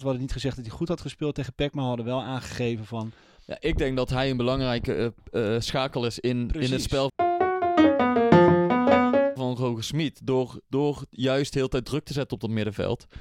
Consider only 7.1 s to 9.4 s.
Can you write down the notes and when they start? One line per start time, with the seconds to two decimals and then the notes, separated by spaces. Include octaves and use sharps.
7.19 F4
7.40 F#4
7.62 F4
7.77 D#4
7.84 C#4
7.99 B3
8.16 A#3
8.32 F3
8.48 F3
8.70 B3
8.87 C#4
8.91 B3
9.13 C#4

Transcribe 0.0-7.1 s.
We hadden niet gezegd dat hij goed had gespeeld tegen PEC, maar hadden wel aangegeven van... Ja, ik denk dat hij een belangrijke eh, eh, schakel is in, in het spel